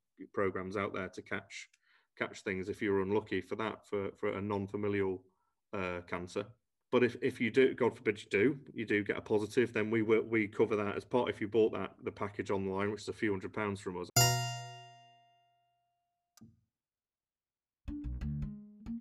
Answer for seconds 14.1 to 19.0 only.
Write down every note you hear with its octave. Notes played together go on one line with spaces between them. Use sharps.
B2 F5 A#5
D4
B1
D2
G#3
A#3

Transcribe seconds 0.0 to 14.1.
programs out there to catch catch things if you're unlucky for that for, for a non-familial uh, cancer. But if, if you do, God forbid you do, you do get a positive, then we we cover that as part. If you bought that the package online, which is a few hundred pounds from us,